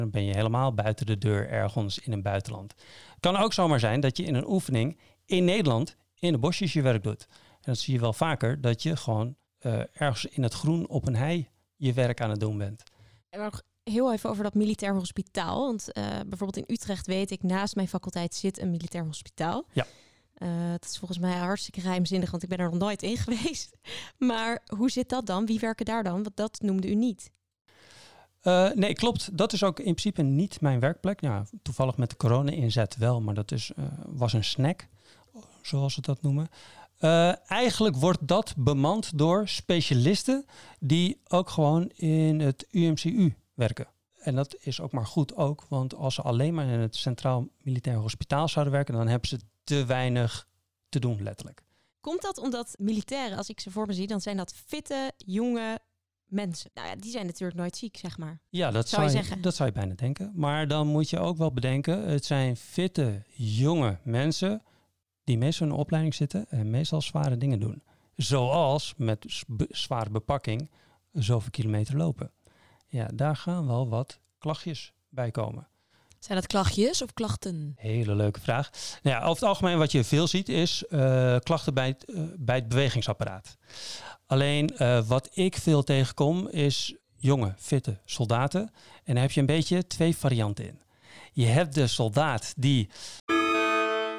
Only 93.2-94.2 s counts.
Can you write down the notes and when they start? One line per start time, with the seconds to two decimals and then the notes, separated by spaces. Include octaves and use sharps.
93.29 E4 A4 D#6 G#6
93.54 A3